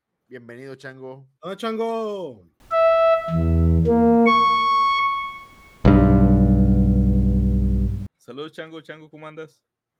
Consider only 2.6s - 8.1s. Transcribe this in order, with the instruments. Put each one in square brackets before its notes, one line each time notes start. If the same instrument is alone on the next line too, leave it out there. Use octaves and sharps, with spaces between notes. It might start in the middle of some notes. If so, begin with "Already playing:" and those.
[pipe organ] E5
E2
A#3
C#6
[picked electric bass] B1 G2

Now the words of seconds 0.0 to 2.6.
Bienvenido, chango. ¡No, chango!